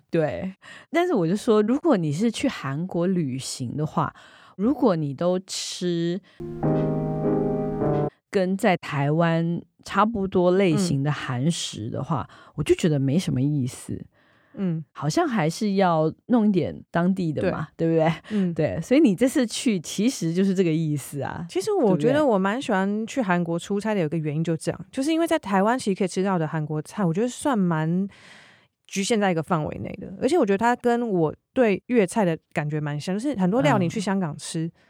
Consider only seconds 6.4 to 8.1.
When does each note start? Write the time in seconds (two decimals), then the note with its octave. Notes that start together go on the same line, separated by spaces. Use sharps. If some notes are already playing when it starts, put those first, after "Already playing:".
Already playing: D#3 A#3 F4
6.63 B2 D#3 G#3 C4 D#4 G4
7.22 B2 G#3 C4 D#4 G4
7.81 G#2 D3 E3 G3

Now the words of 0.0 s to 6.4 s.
对，但是我就说，如果你是去韩国旅行的话，如果你都吃